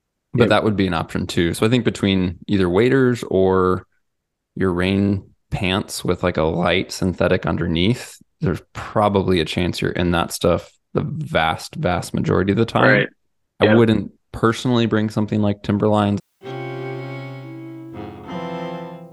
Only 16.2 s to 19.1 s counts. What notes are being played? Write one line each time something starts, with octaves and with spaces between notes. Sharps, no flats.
C3 C#4 F4 G4
E4
F2 G#2
E3 F3 C4 A5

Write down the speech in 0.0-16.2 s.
But that would be an option too. So I think between either waders or your rain pants with like a light synthetic underneath, there's probably a chance you're in that stuff the vast, vast majority of the time. Right. Yeah. I wouldn't personally bring something like Timberlines.